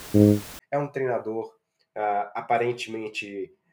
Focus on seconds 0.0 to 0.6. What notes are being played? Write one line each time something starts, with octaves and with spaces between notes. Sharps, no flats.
G#2